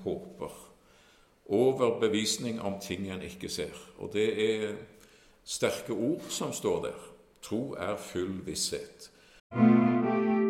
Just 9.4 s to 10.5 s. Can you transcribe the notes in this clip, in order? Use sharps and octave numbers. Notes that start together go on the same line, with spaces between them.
B2 A3 B3 F4
A3 G4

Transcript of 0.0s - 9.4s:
håper. Overbevisning om ting en ikke ser. Og det er sterke ord som står der. Tro er full visshet.